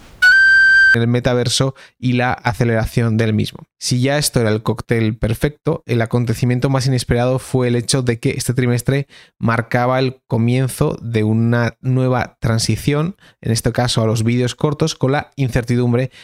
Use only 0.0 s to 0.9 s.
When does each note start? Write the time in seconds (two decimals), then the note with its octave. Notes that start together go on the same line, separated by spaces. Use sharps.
0.22 F#6
0.32 G6